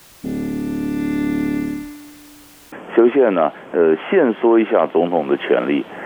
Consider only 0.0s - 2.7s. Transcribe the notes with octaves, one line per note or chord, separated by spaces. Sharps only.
D1 D4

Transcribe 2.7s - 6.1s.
修宪呢，呃，限缩一下总统的权利，